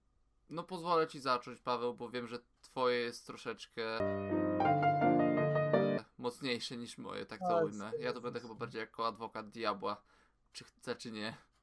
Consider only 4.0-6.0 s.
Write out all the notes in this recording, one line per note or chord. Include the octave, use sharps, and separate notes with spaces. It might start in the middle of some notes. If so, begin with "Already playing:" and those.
Already playing: G2 D#5
F3 C4 D#4
G5
D3 F5
F5
F3 A#3 D4 F5
D#5
D3 D#5
D#5
G3 A#3 D5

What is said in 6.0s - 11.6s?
mocniejsze niż moje, tak to Tak, ujmę. Ja to będę chyba bardziej jako adwokat diabła, czy chcę, czy nie.